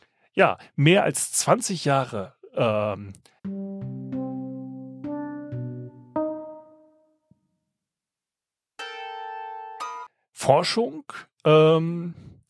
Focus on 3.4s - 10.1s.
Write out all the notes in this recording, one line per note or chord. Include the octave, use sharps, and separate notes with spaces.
G3
C3
C4
D4
B2
D#4
A4 A#4 G5
A#3 B5 D#6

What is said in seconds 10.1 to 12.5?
Forschung ähm,